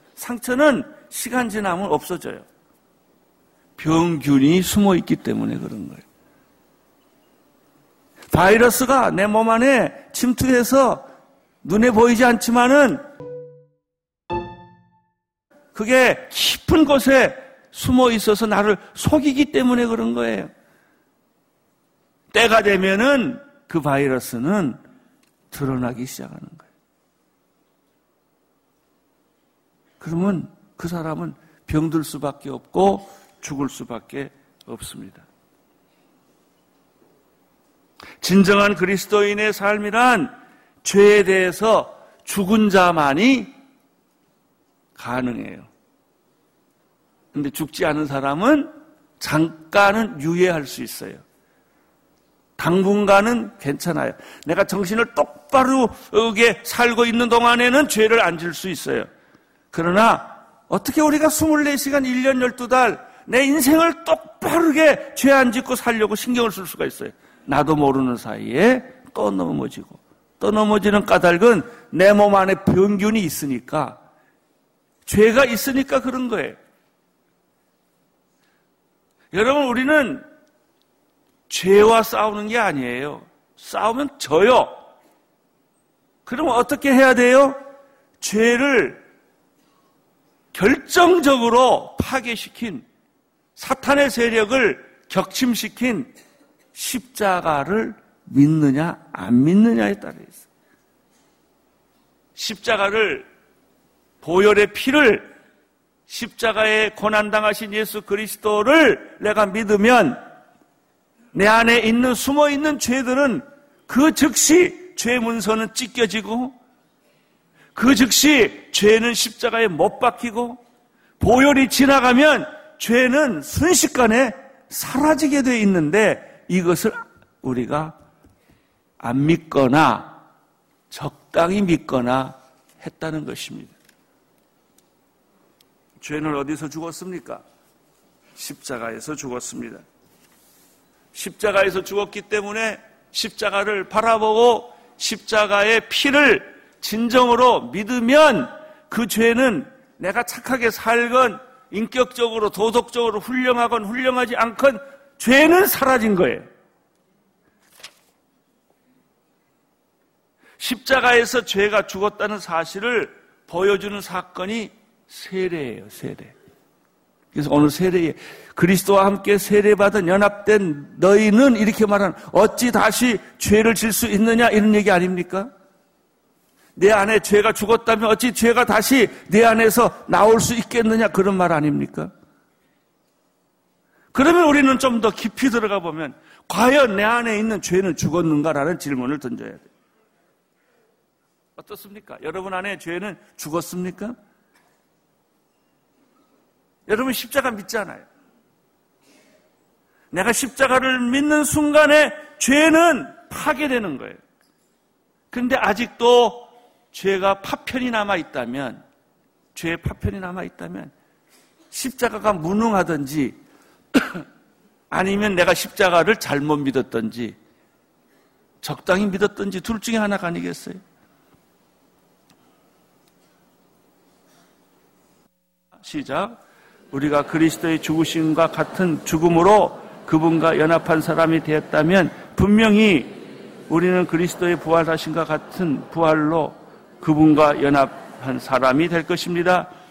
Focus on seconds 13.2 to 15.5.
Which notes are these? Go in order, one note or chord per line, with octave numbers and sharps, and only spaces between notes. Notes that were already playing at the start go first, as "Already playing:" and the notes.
Already playing: D3 B4
B1 A2 F3 A5